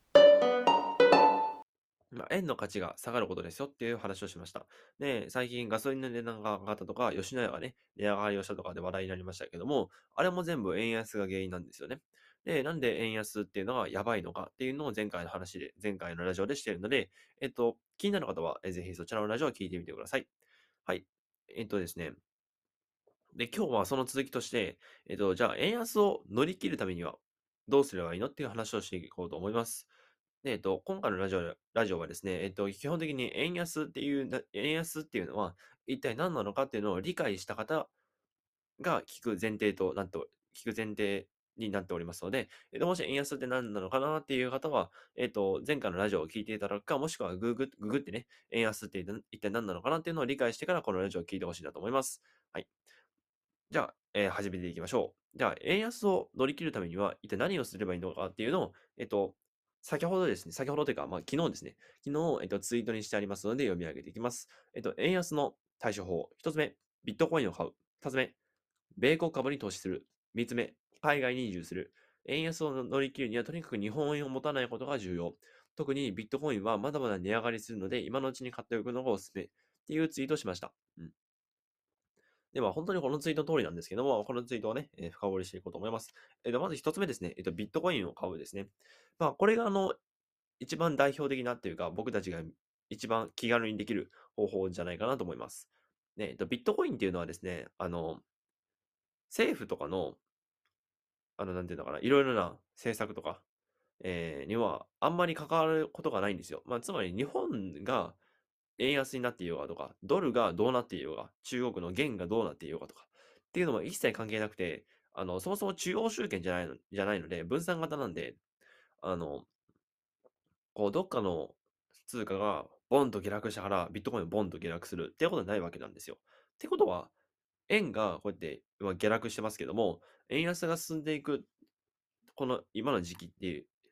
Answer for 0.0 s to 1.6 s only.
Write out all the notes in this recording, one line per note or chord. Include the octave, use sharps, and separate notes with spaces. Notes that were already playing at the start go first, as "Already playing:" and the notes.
D5
B3
A#5
B4
A5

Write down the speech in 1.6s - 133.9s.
まあ、円の価値が下がることですよっていう話をしました。で、最近ガソリンの値段が上がったとか、吉野家がね、値上がりをしたとかで話題になりましたけども、あれも全部円安が原因なんですよね。で、なんで円安っていうのがやばいのかっていうのを前回の話で、前回のラジオでしているので、えっと、気になる方は、ぜひそちらのラジオを聞いてみてください。はい。えっとですね。で、今日はその続きとして、えっと、じゃあ円安を乗り切るためにはどうすればいいのっていう話をしていこうと思います。で、えっと、今回のラジオラジオはですね、えっと、基本的に円安っていう、円安っていうのは一体何なのかっていうのを理解した方が聞く前提となって、聞く前提になっておりますので、えっと、もし円安って何なのかなっていう方は、えっと、前回のラジオを聞いていただくか、もしくはググググってね、円安って一体何なのかなっていうのを理解してからこのラジオを聞いてほしいなと思います。はい。じゃあ、えー始めていきましょう。じゃあ、円安を乗り切るためには、一体何をすればいいのかっていうのを、えっと、先ほどですね、先ほどというか、まあ、昨日ですね、昨日、えっと、ツイートにしてありますので読み上げていきます。えっと、円安の対処法。一つ目、ビットコインを買う。二つ目、米国株に投資する。三つ目、海外に移住する。円安を乗り切るには、とにかく日本円を持たないことが重要。特にビットコインはまだまだ値上がりするので、今のうちに買っておくのがおすすめ。っていうツイートをしました。うん。では、本当にこのツイート通りなんですけども、このツイートをね、えー深掘りしていこうと思います。えっと、まず一つ目ですね。えっと、ビットコインを買うですね。まあ、これがあの、一番代表的なっていうか、僕たちが一番気軽にできる方法じゃないかなと思います。ね、えっと、ビットコインっていうのはですね、あの、政府とかの、あの、なんていうのかな、いろいろな政策とか、えーには、あんまり関わることがないんですよ。まあ、つまり日本が円安になっていようがとか、ドルがどうなっていようが、中国の元がどうなっていようがとか、っていうのも一切関係なくて、あの、そもそも中央集権じゃないの、じゃないので、分散型なんで、あの、こう、どっかの通貨がボンと下落したから、ビットコインボンと下落するっていうことはないわけなんですよ。ってことは、円がこうやって今下落してますけども、円安が進んでいく、この今の時期っていう